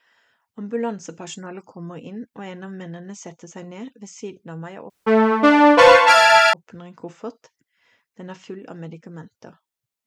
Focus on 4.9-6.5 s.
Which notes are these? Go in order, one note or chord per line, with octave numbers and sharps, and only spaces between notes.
A3
D4
B4 C5 F5 A5 C#6
E5 A5 F6 G#6 D7